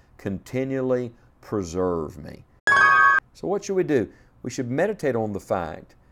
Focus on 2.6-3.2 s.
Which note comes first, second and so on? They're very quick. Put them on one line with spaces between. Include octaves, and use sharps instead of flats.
G#6 C#6 G6 D#6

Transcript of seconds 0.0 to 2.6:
continually preserve me.